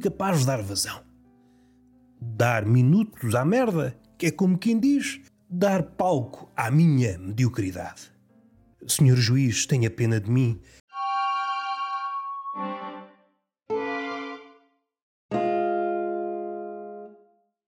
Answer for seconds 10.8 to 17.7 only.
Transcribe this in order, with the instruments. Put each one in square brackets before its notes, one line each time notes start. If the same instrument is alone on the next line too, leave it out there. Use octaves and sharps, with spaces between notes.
[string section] G5 F6 G6 [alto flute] C#6
[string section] G3 C4 D4
[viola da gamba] C#4 B4 [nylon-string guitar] A4 [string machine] F5 C6 D6
[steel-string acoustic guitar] G#3 F4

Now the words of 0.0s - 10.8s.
capaz de dar vazão. Dar minutos à merda, que é como quem diz, dar palco à minha mediocridade. Senhor juiz, tenha pena de mim.